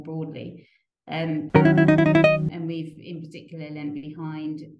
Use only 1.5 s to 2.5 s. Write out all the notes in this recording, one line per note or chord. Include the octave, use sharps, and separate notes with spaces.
D#3 F#3 C#4 A#4
E4
E4
D#4
E4
D#4
E4
D#5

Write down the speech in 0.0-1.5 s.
broadly. Um,